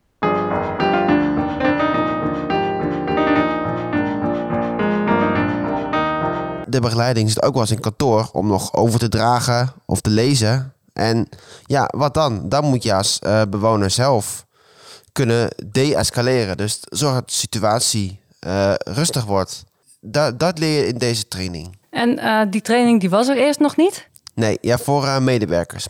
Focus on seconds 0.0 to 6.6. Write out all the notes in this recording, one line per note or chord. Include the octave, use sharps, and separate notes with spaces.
G1 G2 F3 G#4
G1 F2 D#3
G1 G2 F3 G4
F4
D2 D3 F3 D4
F1 D#2 D#3
C4
F1 F2 D3 D4
D#4
C2 A#2 F3 D#4
D#2 D3 F3
G#1 G#2 F3 G4
D#2 D3 F3
D#2 D3 F3 G4
D#4
D4
A#1 A#2 F3 D#4
A#1 A#2 F3
A#1 G#2 D#3 D4
A#1 A#2 F3
A#1 A#2 F3
G#1 G#2 F3 G#3
G1 G2 F3 A#3
D#4
A#1 G#2 F3 D4
C2 C3 D#3
D#2 D#3 D#4
C2 C3 F3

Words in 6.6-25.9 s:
de begeleiding zit ook wel eens in kantoor om nog over te dragen of te lezen. En ja, wat dan? Dan moet je als bewoner zelf kunnen de-escaleren. Dus zorg dat de situatie uh, rustig wordt. Dat, dat leer je in deze training. En uh, die training die was er eerst nog niet? Nee, ja, voor medewerkers,